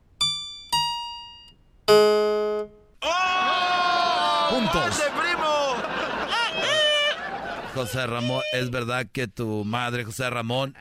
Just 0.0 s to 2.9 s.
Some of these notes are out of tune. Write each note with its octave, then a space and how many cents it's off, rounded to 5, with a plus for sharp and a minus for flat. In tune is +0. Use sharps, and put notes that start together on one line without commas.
D6 -5
A#5 +25
G#3 +25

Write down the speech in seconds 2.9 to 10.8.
¡Oh! Juntos. José Ramón, ¿es verdad que tu madre, José Ramón,